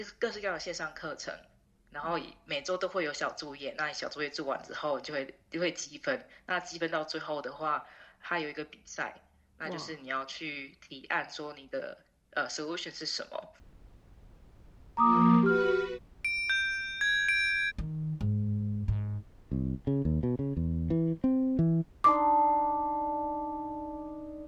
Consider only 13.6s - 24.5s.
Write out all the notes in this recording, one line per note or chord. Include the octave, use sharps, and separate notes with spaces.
F3 A#3 A#5 D6 D#6
F#4 G4 B4 F6
D7
G6
G#6
D7
D#3
G#2
G#2
C2
C#3
D#2
B2
C#3
E2
E3
C4
E3
D4 D#4 C6 D6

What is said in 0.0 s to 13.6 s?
各式各样的线上课程，然后每周都会有小作业，那你小作业做完之后就会就会积分，那积分到最后的话，它有一个比赛，那就是你要去提案说你的呃 solution 是什么。